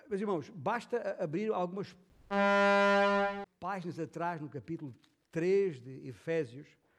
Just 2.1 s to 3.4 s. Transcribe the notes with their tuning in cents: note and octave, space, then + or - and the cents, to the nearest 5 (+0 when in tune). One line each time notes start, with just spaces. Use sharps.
G3 +40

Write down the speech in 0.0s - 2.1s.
Meus irmãos, basta abrir algumas